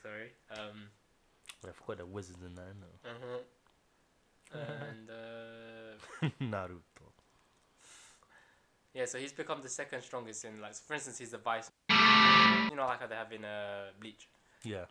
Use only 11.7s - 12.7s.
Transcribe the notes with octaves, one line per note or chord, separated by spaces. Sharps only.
G3 A3